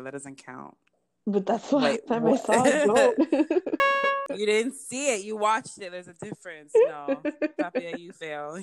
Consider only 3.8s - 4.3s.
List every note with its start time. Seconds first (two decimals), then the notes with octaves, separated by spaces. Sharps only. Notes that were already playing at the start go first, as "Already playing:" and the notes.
Already playing: C#5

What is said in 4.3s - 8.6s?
You didn't see it. You watched it. There's a difference. No, Tapia, you fail.